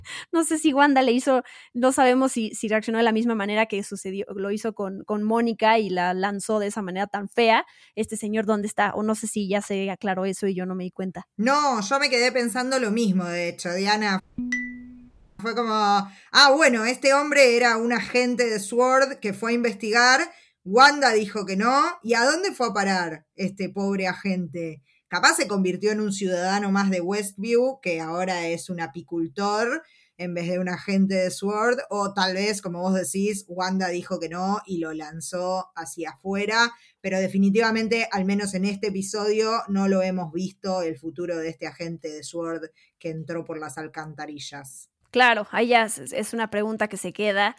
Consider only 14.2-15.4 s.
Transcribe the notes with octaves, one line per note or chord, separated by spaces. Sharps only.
B3
B6